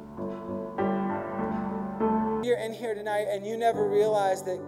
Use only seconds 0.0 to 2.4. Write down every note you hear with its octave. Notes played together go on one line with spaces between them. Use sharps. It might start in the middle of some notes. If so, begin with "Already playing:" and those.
Already playing: D2
G1
G1
G1 G3 G4
G2
D2
D2
D2 A3 A4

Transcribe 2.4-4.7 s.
you're in here tonight and you never realized that